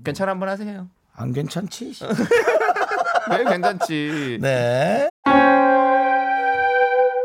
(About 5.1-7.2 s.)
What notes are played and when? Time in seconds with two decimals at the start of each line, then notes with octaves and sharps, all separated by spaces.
5.26 C#4 C5 G5
6.37 B4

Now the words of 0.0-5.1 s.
괜찮아 한번 하세요. 안 괜찮지? 네, 괜찮지. 네.